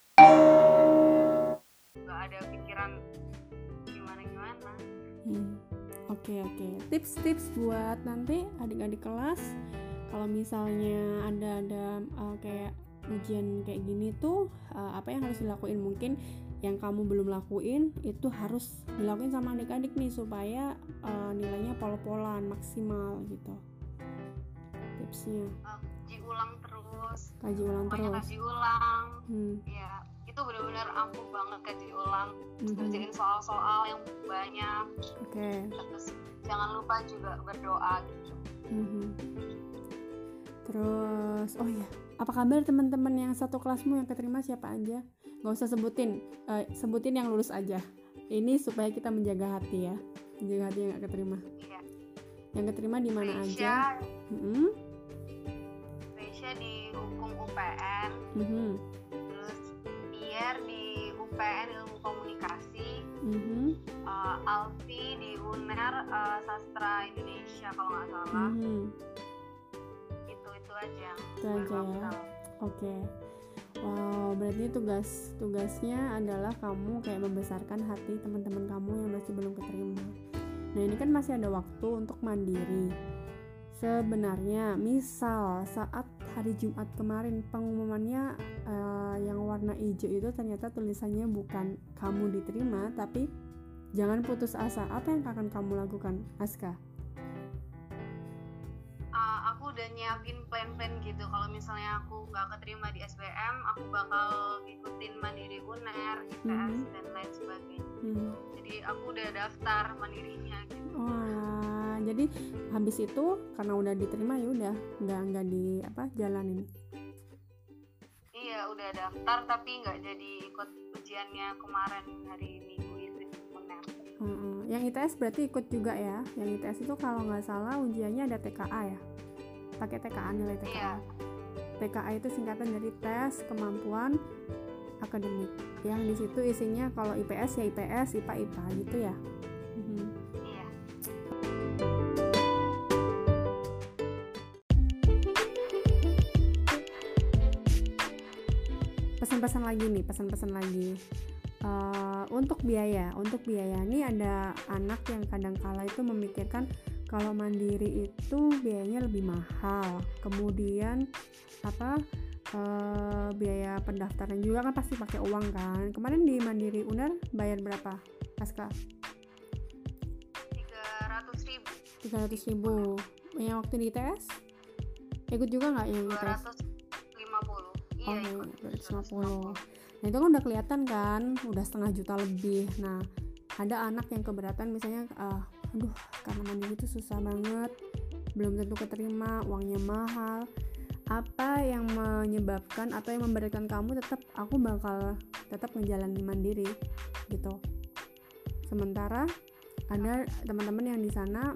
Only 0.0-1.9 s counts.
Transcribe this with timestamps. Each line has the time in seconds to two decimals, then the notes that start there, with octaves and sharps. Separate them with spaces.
0.18 D#2 B2 D#4 G5